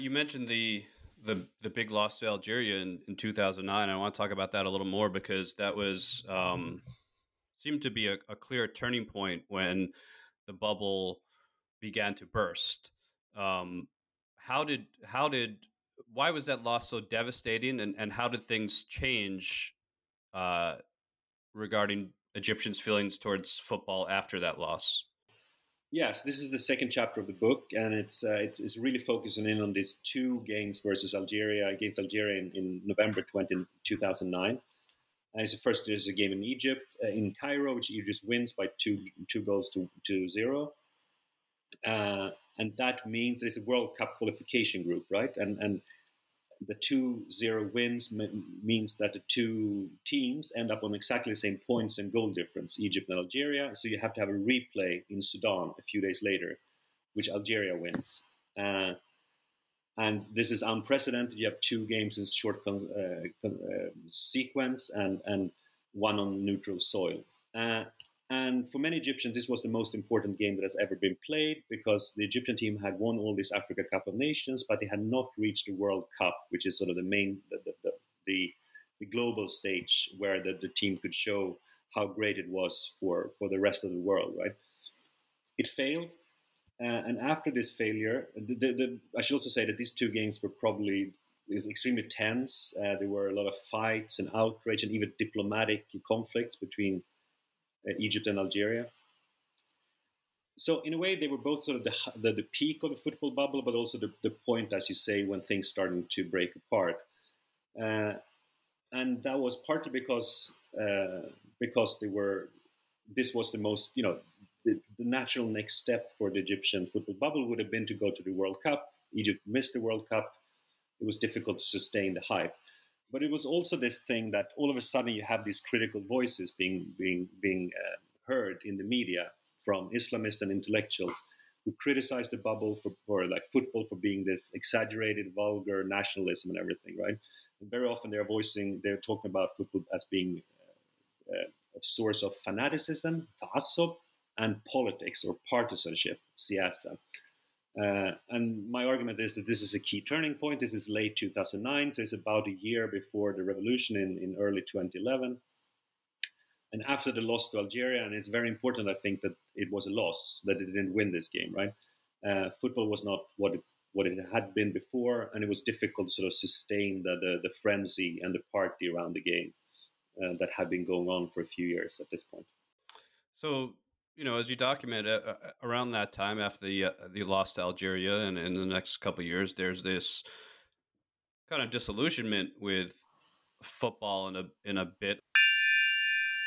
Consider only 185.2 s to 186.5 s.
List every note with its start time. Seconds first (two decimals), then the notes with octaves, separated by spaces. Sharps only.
185.35 G6 A6 D7 D#7 F7